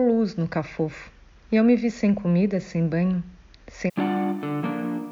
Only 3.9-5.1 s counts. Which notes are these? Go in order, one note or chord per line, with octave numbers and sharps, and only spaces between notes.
G3 D4 F4 D5 F5 F#5
D3
F3 A#3 D4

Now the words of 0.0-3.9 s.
luz no cafofo e eu me vi sem comida, sem banho, sem